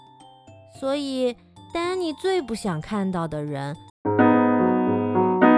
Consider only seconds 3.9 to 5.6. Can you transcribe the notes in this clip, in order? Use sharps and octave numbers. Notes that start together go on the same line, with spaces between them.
G#2
B3 D#4
G#2
F#3
G#2
F#3
B3 D#4